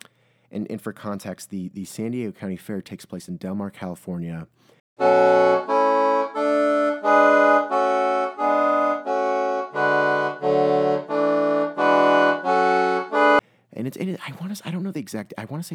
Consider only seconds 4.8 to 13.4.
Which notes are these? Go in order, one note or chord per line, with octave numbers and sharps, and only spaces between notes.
B2 F#3 C#4 F#4 A4
A3 C#4 E4
A3 D4 A4
G#3 D4 G#4 B4
A3 C#4 F#4 A4
G#3 B3 D4 G#4
A3 C#4 F#4
D3 G#3 D4 F#4 B4
D3 F#3 A3
E3 A3 D4
E3 G#3 D4 F#4 B4
F#3 C#4 F#4 A4
A3 D4 G#4 B4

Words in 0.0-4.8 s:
And, and for context, the, the San Diego County Fair takes place in Del Mar, California.